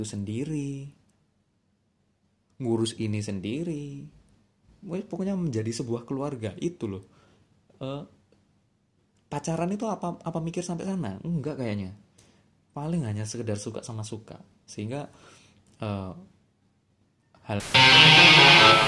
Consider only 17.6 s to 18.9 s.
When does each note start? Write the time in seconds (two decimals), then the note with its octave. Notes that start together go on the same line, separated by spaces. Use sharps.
17.75 C3
17.92 D#3
18.06 D#3
18.17 F3
18.27 D#3
18.38 C#3
18.48 F3
18.58 A2